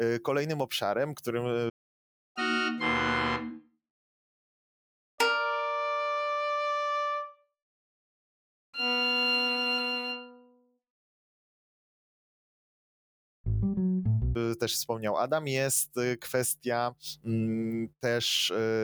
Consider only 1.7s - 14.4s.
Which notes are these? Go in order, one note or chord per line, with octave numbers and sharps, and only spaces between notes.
A#3 D#4 F#4 D#5 F6
D#2 B2 C6
A#4 D5
B3 F6
G#1
G3
F#3
A2
B1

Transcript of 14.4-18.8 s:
też wspomniał Adam, jest kwestia mm, też